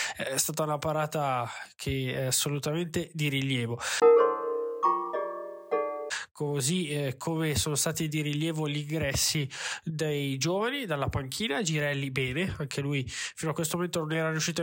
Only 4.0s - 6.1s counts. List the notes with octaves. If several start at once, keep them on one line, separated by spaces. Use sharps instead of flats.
D4 E4 A#4 F#5 A5 D#6
G#4 A4 C5 C#5 D#5 C6
F4 G5 A#5 C#6 D6
G4 G#4 D5 D#5
D#4 G#4 A4 D5 F#5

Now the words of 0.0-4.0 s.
è stata una parata che è assolutamente di rilievo.